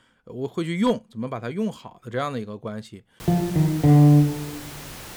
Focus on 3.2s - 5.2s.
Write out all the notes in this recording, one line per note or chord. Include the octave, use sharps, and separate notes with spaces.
F3
D#3
D3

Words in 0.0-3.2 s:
我会去用，怎么把它用好的这样的一个关系。